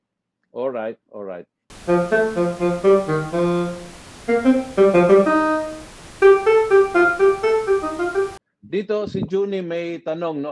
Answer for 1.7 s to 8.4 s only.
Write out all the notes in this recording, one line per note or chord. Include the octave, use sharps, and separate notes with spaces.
F3
A3
F3
F3
G3
D#3
F3
A#3
C4
G3
F3
G3
D#4
G4
A4
G4
F4
G4
A4
G4
D#4
F4
G4